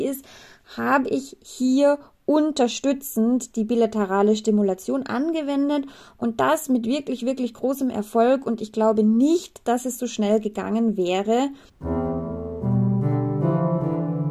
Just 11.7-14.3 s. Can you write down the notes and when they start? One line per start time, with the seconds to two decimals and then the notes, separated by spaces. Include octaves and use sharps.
11.82 E2 C4
12.22 A3
12.62 B2 G3
13.01 D3 G3
13.41 E3 F3
13.81 D3 E3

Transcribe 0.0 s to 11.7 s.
ist, habe ich hier unterstützend die bilaterale Stimulation angewendet und das mit wirklich, wirklich großem Erfolg. Und ich glaube nicht, dass es so schnell gegangen wäre,